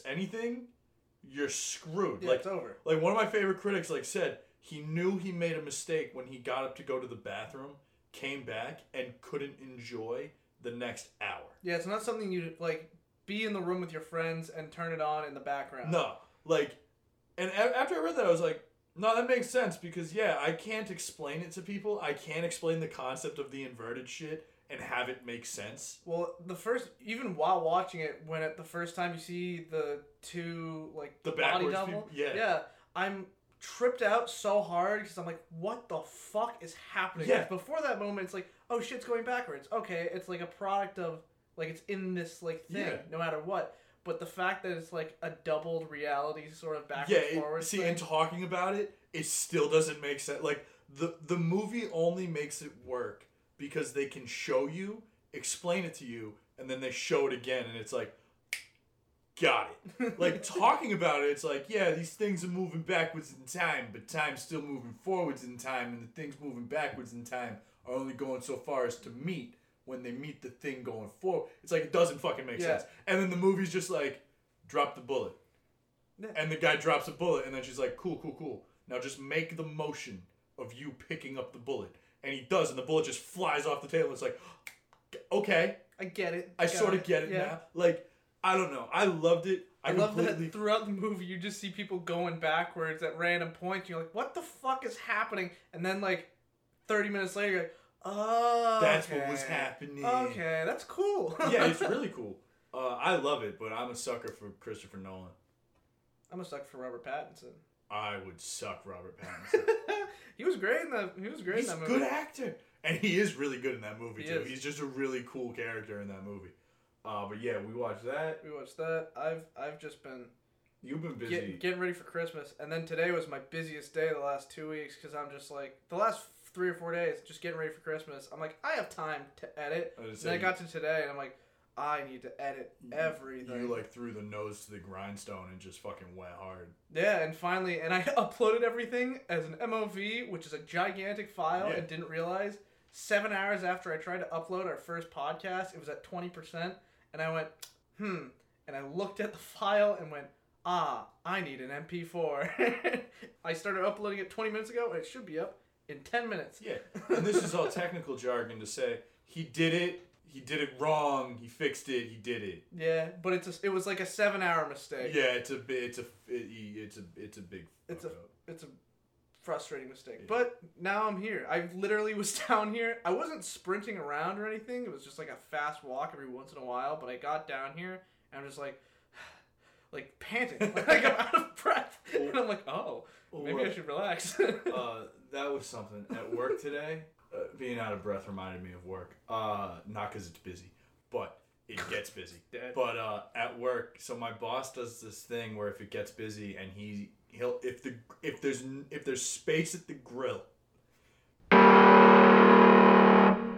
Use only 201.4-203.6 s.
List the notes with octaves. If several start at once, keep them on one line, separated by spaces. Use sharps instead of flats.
G3 A#3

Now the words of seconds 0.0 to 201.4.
anything, you're screwed. Yeah, like it's over. like one of my favorite critics like said he knew he made a mistake when he got up to go to the bathroom, came back, and couldn't enjoy the next hour. Yeah, it's not something you like be in the room with your friends and turn it on in the background. No, like, and a- after I read that, I was like, no, that makes sense because yeah, I can't explain it to people. I can't explain the concept of the inverted shit and have it make sense. Well, the first, even while watching it, when it the first time you see the two like The body double, people- yeah. yeah, I'm tripped out so hard because I'm like, what the fuck is happening? Yeah. Before that moment, it's like, oh shit's going backwards. Okay, it's like a product of like it's in this like thing, Yeah. no matter what. But the fact that it's like a doubled reality sort of back Yeah, and it- forward. see, thing, and talking about it, it still doesn't make sense. Like the the movie only makes it work because they can show you, explain it to you, and then they show it again, and it's like, got it. like talking about it, it's like, yeah, these things are moving backwards in time, but time's still moving forwards in time, and the things moving backwards in time are only going so far as to meet when they meet the thing going forward. It's like it doesn't fucking make Yeah. sense. And then the movie's just like, drop the bullet. Yeah. And the guy drops a bullet, and then she's like, cool, cool, cool. Now just make the motion of you picking up the bullet. And he does, and the bullet just flies off the table. It's like, okay, I get it. I got sort of get it yeah. now. Like, I don't know. I loved it. I, I love completely. that throughout the movie you just see people going backwards at random points. You're like, what the fuck is happening? And then like, thirty minutes later, you're like, oh, That's what was happening. Okay, that's cool. yeah, it's really cool. Uh, I love it, but I'm a sucker for Christopher Nolan. I'm a sucker for Robert Pattinson. I would suck Robert Pattinson. He was great in that. He was great He's in that movie. good actor, and he is really good in that movie He too. is. He's just a really cool character in that movie. Uh, but yeah, we watched that. We watched that. I've I've just been You've been busy. get, getting ready for Christmas, and then today was my busiest day the last two weeks because I'm just like the last three or four days just getting ready for Christmas. I'm like I have time to edit. I And then I got to today, and I'm like I need to edit everything. You like threw the nose to the grindstone and just fucking went hard. Yeah, and finally, and I uploaded everything as an MOV, which is a gigantic file, Yeah. and didn't realize seven hours after I tried to upload our first podcast, it was at 20%, and I went, hmm, and I looked at the file and went, ah, I need an MP4. I started uploading it 20 minutes ago, and it should be up in 10 minutes. Yeah, and this is all technical jargon to say he did it. He did it wrong. He fixed it. He did it. Yeah, but it's a, it was like a seven hour mistake. Yeah, it's a it's a it, it's a it's a big. It's a up. it's a frustrating mistake. Yeah. But now I'm here. I literally was down here. I wasn't sprinting around or anything. It was just like a fast walk every once in a while. But I got down here and I'm just like, like panting, like I'm out of breath. And I'm like, oh, maybe I should relax. uh, that was something at work today. Uh, being out of breath reminded me of work. Uh, not because it's busy, but it gets busy. But uh, at work, so my boss does this thing where if it gets busy and he he'll if the if there's if there's space at the grill,